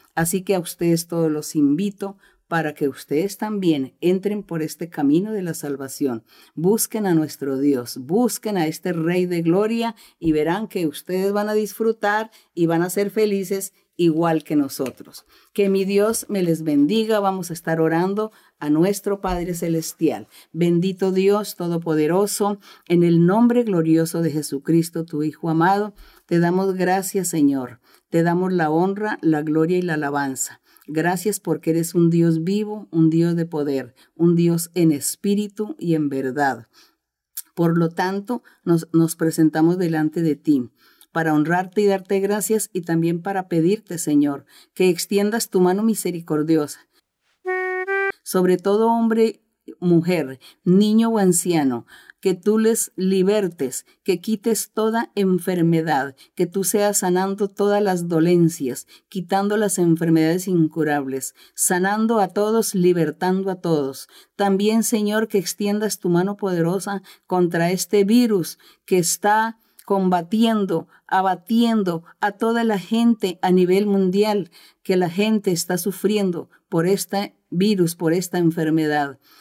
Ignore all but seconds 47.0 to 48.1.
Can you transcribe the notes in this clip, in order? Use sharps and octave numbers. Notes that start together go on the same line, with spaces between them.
F#4
G4